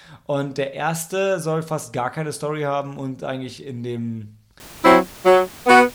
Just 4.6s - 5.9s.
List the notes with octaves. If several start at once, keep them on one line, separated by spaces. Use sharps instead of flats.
F#3 C4 E4
F#3
B3 F#4